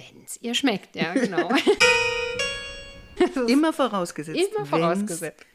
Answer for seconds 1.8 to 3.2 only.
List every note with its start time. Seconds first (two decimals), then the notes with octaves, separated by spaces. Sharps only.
1.81 A#4 B4 D#6
2.39 C#5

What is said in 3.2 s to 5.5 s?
Immer vorausgesetzt. Immer vorausgesetzt.